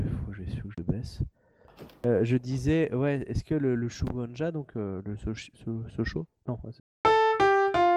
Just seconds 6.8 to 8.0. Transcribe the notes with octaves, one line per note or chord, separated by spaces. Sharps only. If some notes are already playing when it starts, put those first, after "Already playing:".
A4
G4
F4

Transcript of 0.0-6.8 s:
Faut que je, je baisse. Euh, je disais, ouais, est-ce que le, le Shugonja, donc euh, le Soshi- So- non,